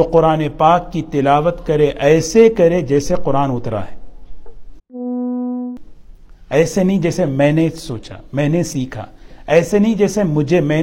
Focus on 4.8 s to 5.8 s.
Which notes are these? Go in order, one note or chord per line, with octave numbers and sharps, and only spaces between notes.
B3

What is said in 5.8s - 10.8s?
ایسے نہیں جیسے میں نے سوچا، میں نے سیکھا۔ ایسے نہیں جیسے مجھے، میں